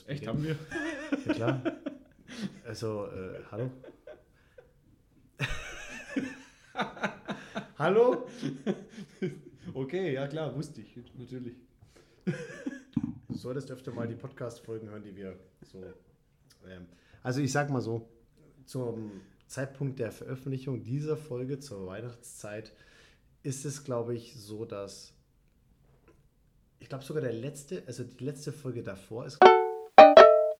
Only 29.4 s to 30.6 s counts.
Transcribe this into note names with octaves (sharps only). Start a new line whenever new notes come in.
F#4 A4
D4 D#5 G5
A4 D#5 E5